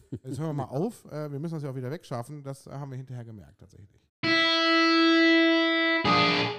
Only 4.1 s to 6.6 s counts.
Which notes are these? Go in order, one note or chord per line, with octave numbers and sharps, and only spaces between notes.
E4
D4 G#4